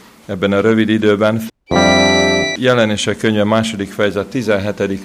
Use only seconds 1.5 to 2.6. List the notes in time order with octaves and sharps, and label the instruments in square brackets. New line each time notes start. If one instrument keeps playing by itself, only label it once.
[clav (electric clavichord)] F2 G3 [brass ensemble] D4 G4 E5 [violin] B6 D7